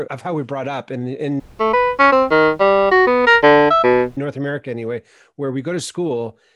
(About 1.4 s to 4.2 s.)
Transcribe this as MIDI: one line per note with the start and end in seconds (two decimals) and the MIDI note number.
1.60 1.70 57
1.73 1.91 71
1.99 2.10 61
2.12 2.25 60
2.31 2.50 51
2.60 2.89 55
2.91 3.06 66
3.07 3.22 59
3.27 3.36 70
3.43 3.70 50
3.70 3.82 76
3.84 4.03 47